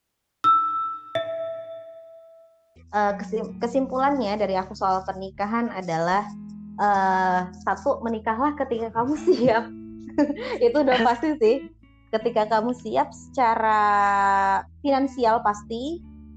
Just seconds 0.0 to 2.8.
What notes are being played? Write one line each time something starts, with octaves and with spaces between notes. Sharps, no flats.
E6
E5